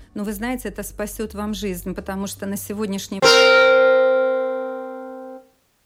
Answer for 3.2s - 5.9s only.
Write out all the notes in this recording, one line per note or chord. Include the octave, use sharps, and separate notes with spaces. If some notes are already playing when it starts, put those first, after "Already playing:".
C4 A#4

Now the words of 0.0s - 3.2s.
но вы знаете, это спасет вам жизнь, потому что на сегодняшний